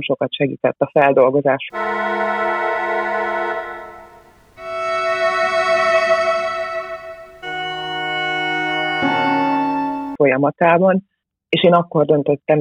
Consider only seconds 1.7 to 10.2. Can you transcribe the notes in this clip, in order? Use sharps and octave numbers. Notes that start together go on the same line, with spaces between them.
G#3 F4 A4 A#4 E5 F#5
F#4 E5
D#3 F#4
C#4 A5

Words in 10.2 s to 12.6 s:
folyamatában, és én akkor döntöttem